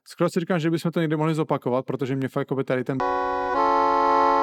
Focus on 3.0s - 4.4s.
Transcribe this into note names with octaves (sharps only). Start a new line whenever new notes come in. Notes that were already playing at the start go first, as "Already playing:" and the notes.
Already playing: C#4 F#4 B4
C#4 F4 A4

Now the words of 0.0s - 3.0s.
Skoro si říkám, že bychom to někde mohli zopakovat, protože mě fakt jako tady ten